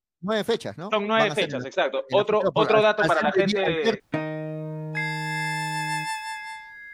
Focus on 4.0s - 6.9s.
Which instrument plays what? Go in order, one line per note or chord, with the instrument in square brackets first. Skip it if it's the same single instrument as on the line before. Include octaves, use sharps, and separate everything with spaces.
[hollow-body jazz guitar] D#3 D#4
[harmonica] A5 [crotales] G#6 C7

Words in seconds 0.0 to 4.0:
nueve fechas, ¿no? Son nueve fechas, exacto. Otro, otro dato para la gente.